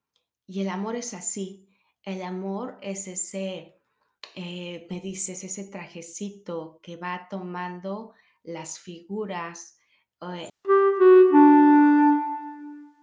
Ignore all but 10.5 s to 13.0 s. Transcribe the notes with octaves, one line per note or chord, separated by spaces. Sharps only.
G4
F#4
D4